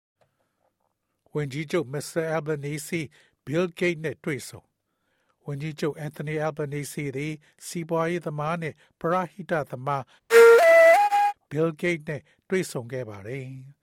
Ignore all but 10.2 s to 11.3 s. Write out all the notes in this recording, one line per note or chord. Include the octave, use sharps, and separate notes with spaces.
A#4
F5
E5
G#5
G#5